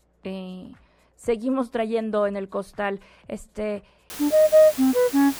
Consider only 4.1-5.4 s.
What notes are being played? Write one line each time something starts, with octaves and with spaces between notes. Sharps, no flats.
D4
D#5
D#5
C4
B4
C#4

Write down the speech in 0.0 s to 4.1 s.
eh, seguimos trayendo en el costal este